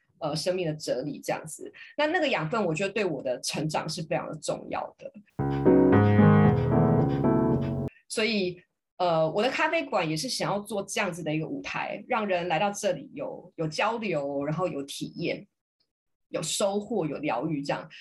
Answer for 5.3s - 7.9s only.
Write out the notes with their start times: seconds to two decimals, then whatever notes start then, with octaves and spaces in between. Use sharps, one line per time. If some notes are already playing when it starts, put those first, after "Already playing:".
5.39 C#2
5.66 C#3 F#3 B3 D#4
5.92 G#2
6.18 D#3 G#3
6.44 E1
6.71 E2 D#3 A3 E4
6.97 C#2
7.24 B2 F#3 A3 E4
7.50 F#1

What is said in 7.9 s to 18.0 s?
所以呃，我的咖啡馆也是想要做这样子的一个舞台，让人来到这里有有交流，然后有体验，有收获，有疗愈这样。